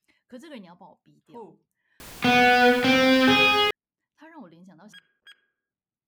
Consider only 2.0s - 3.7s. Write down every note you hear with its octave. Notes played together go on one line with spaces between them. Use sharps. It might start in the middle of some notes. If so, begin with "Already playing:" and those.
B3
C4
G#4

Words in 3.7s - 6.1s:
他让我联想到